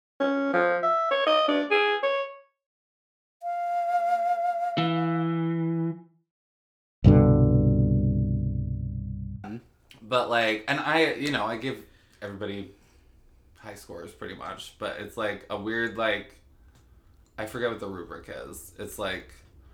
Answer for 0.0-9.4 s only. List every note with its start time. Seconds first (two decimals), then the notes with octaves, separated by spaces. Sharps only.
0.20 C#4
0.53 F3
0.83 E5
1.11 C#5
1.27 D#5
1.48 D4
1.71 G#4
2.03 C#5
3.43 F5
4.78 E3
7.04 C2 G2 B2 D3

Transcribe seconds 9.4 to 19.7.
Mhm. But like, and I, you know, I give everybody high scores pretty much, but it's like a weird like. I forget what the rubric is. It's like